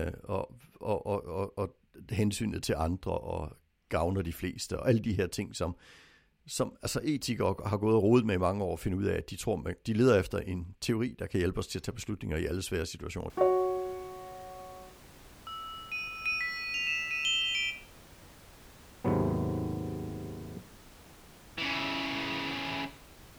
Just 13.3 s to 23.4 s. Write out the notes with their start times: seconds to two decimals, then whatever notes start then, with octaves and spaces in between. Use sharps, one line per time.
13.37 F#4 C#5
15.47 E6
15.92 D#7
16.26 D#7
16.41 B6
16.74 F7
16.87 E7
17.11 D#7
17.25 G7
17.55 D7
19.04 D#2 G#2 C3 F#3 B3
21.58 C#3 E3